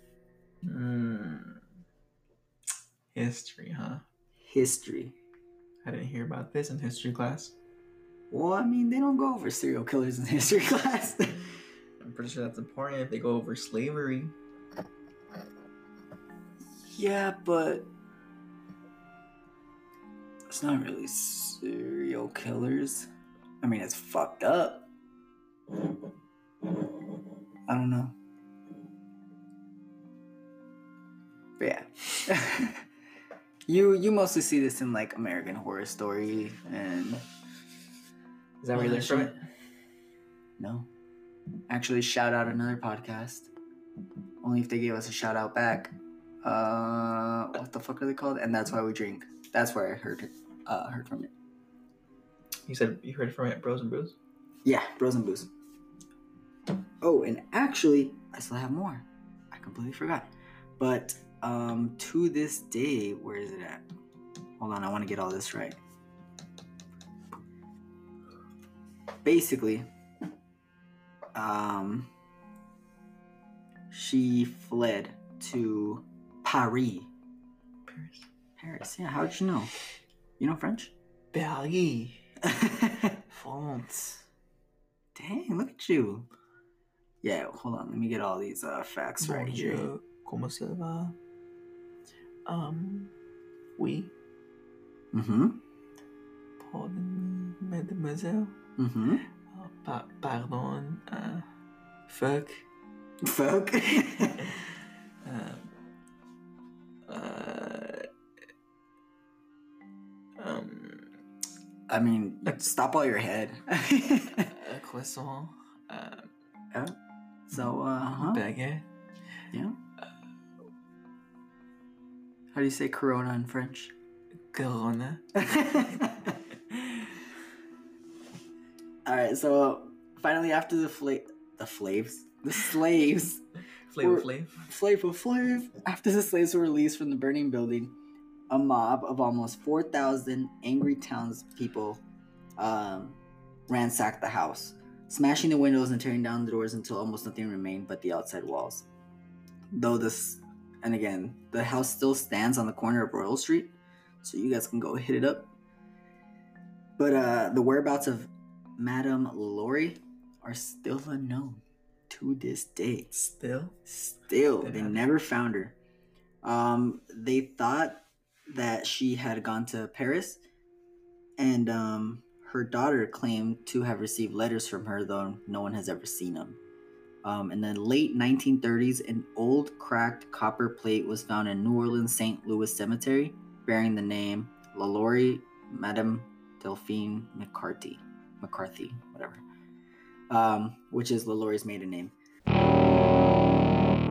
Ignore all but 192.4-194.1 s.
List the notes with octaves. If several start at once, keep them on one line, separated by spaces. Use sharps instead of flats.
D#1 F#2 F#3 G3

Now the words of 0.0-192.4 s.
Hmm. History, huh? History. I didn't hear about this in history class. Well, I mean, they don't go over serial killers in history class. I'm pretty sure that's important if they go over slavery. yeah, but it's not really serial killers. I mean, it's fucked up. I don't know. But yeah. you you mostly see this in like American Horror Story and Is that where you learned from it? No. Actually, shout out another podcast. Only if they gave us a shout out back. Uh, what the fuck are they called? And that's why we drink. That's where I heard it. Uh, heard from it. You said you heard from it, Bros and Brews? Yeah, Bros and Booze. Oh, and actually, I still have more. I completely forgot. But um, to this day, where is it at? Hold on, I want to get all this right. Basically, um, she fled to Paris. Paris. Paris, yeah. How did you know? You know French? Paris. France. Dang, look at you. Yeah, hold on. Let me get all these uh, facts right here. Comment ça va? Um, oui. Mm-hmm. Pardon me, mademoiselle. Mm-hmm. Uh, pa- pardon. Uh, fuck. Fuck. Um, uh, um, I mean, stop while you're ahead. a croissant. Uh, so, uh, huh? baguette. Yeah. How do you say Corona in French? Corona. All right. So, finally, after the fla- the flaves, the slaves, Flavor Or- Flav. Flavor Flav. After the slaves were released from the burning building, a mob of almost 4,000 angry townspeople um, ransacked the house, smashing the windows and tearing down the doors until almost nothing remained but the outside walls. Though this, and again, the house still stands on the corner of Royal Street, so you guys can go hit it up. But uh, the whereabouts of Madame Laurie are still unknown to this day. Still. Still, They they never found her. Um, they thought that she had gone to Paris, and um, her daughter claimed to have received letters from her, though no one has ever seen them. Um, in the late 1930s, an old cracked copper plate was found in New Orleans St. Louis Cemetery, bearing the name LaLaurie Madame Delphine McCarthy, McCarthy, whatever, um, which is LaLaurie's maiden name.